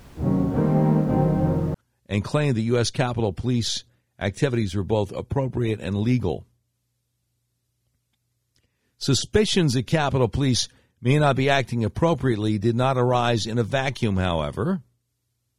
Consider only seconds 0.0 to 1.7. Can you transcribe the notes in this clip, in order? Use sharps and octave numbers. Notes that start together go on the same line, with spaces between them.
D#2 C3 F#3 C#4
D#3 G3 A3 A#3 C4
A1 D3 D#3 F#3 C4
F1 D#3 F3 F#3